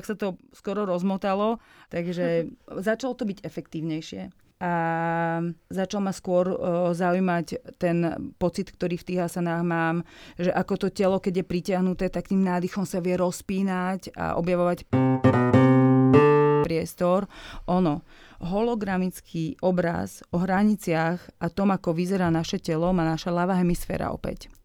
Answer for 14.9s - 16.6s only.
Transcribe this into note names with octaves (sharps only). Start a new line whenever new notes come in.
C3
C3
B2
C3
D3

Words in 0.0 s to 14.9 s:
tak sa to skoro rozmotalo, takže začalo to byť efektívnejšie a začal ma skôr uh, zaujímať ten pocit, ktorý v tých asanách mám, že ako to telo, keď je pritiahnuté, tak tým nádychom sa vie rozpínať a objavovať